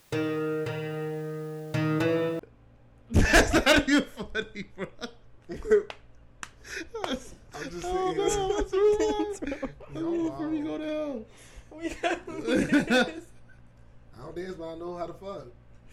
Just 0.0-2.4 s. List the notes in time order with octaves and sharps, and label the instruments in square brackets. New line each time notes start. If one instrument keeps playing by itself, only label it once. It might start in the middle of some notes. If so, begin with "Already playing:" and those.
[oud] D#3
D#3
D#3
E3